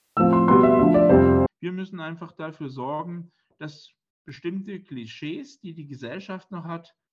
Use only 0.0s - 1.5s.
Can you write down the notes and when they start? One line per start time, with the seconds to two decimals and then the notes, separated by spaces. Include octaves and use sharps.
0.17 A2 F3 C4 E6
0.33 C6
0.48 B2 G3 B3 C6
0.63 E5
0.78 D2 D3 F3 E5
0.94 D5
1.09 F2 C3 G3 C4 C5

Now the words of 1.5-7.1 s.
Wir müssen einfach dafür sorgen, dass bestimmte Klischees, die die Gesellschaft noch hat,